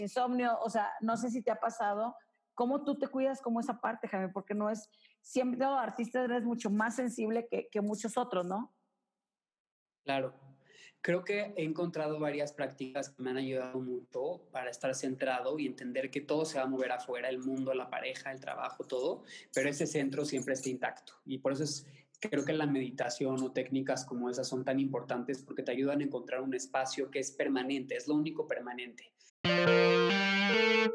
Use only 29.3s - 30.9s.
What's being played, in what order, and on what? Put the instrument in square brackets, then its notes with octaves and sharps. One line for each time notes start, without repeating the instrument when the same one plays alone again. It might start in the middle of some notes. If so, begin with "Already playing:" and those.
[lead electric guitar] F3 [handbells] D5
[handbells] C5
[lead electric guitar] F3 [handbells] A#4
[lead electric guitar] G3
[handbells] A#4
[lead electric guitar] A3 [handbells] A4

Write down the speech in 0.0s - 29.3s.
insomnio, o sea, no sé si te ha pasado, ¿cómo tú te cuidas como esa parte, Jaime? Porque no es, siempre todo artista eres mucho más sensible que, que muchos otros, ¿no? Claro. Creo que he encontrado varias prácticas que me han ayudado mucho para estar centrado y entender que todo se va a mover afuera, el mundo, la pareja, el trabajo, todo, pero ese centro siempre está intacto. Y por eso es creo que la meditación o técnicas como esas son tan importantes porque te ayudan a encontrar un espacio que es permanente, es lo único permanente,